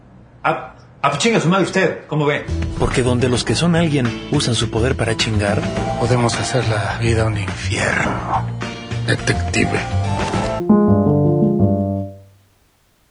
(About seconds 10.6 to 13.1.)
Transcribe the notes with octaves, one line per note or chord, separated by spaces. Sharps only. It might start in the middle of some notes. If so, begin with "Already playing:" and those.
Already playing: F3
G#3
G2
D3
F3
G#3
G2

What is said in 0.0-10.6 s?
Ah, ah, pues chinga su madre usted, ¿cómo ve? Porque donde los que son alguien usan su poder para chingar, Podemos hacer la vida un infierno. Detective.